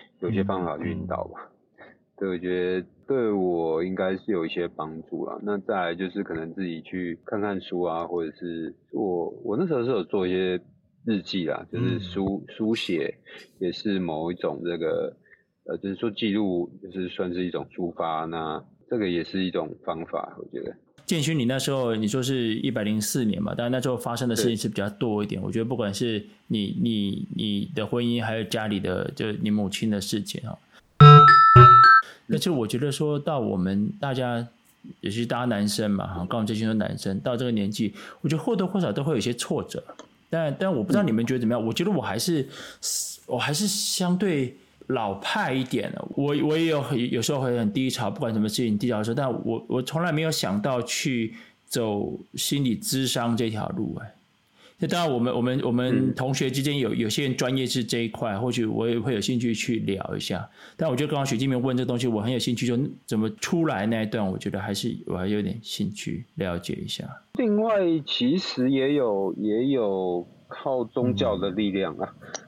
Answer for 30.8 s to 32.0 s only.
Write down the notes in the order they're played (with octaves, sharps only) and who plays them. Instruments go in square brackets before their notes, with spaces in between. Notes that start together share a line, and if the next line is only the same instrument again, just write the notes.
[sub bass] D3 [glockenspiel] E6
[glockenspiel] A6
[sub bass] B2 [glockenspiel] E6
[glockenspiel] G6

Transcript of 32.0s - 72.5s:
那就我觉得说到我们大家，也是大家男生嘛，哈，刚好这些都男生到这个年纪，我觉得或多或少都会有一些挫折。但但我不知道你们觉得怎么样？嗯、我觉得我还是我还是相对老派一点的。我我也有有时候会很低潮，不管什么事情低潮的时候，但我我从来没有想到去走心理咨商这条路哎。那当然，我们我们我们同学之间有有些人专业是这一块，或许我也会有兴趣去聊一下。但我觉得刚刚许静明问这东西，我很有兴趣，就怎么出来那一段，我觉得还是我还有点兴趣了解一下。另外，其实也有也有靠宗教的力量啊。